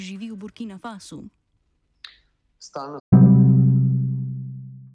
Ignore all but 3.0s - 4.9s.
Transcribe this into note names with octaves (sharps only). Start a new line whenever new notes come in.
C3 F#3 G3